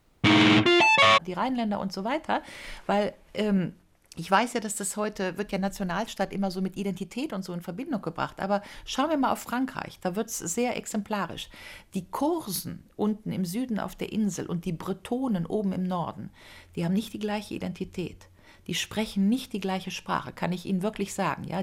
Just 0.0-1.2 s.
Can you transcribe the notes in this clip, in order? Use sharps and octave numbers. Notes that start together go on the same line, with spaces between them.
A2 D#4
F4
A5
C#5 E5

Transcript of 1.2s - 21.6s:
die Rheinländer und so weiter, weil ähm, ich weiß ja, dass das heute wird ja Nationalstaat immer so mit Identität und so in Verbindung gebracht. Aber schauen wir mal auf Frankreich. Da wird es sehr exemplarisch. Die Korsen unten im Süden auf der Insel und die Bretonen oben im Norden, die haben nicht die gleiche Identität. Die sprechen nicht die gleiche Sprache, kann ich Ihnen wirklich sagen. Ja,